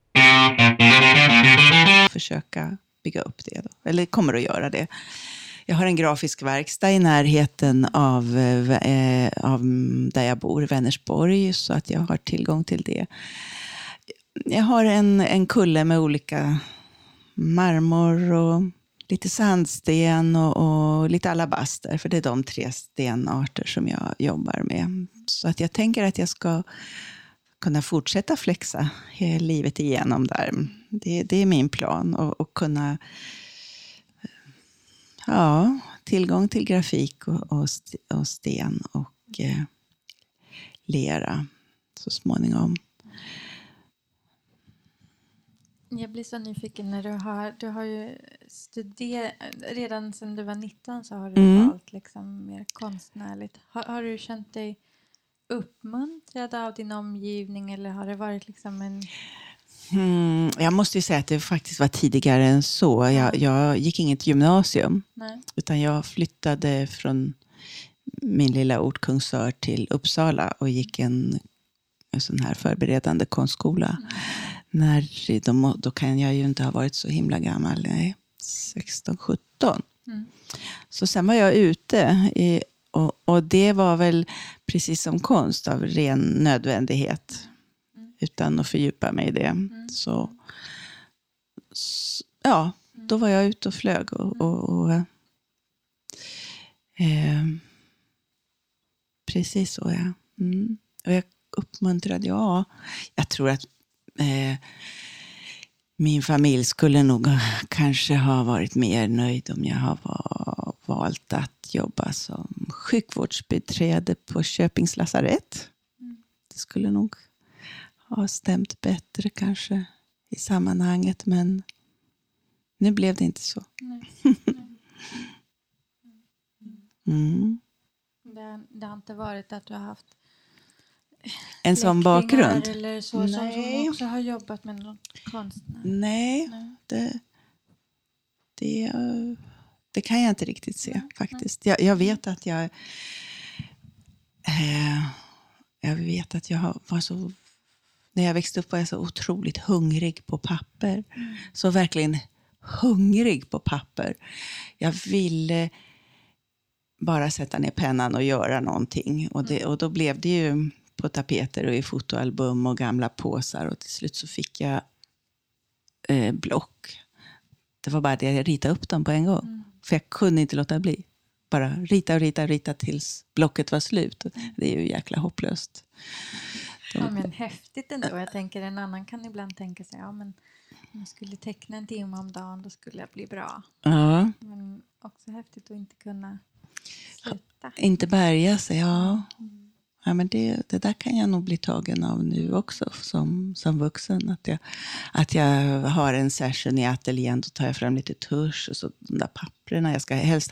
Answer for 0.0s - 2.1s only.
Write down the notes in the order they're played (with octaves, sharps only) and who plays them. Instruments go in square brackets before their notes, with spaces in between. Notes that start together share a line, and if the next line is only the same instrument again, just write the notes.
[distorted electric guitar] C3
A#2
A#2
C3
C3
D3
A#2
C3
D3
E3
G3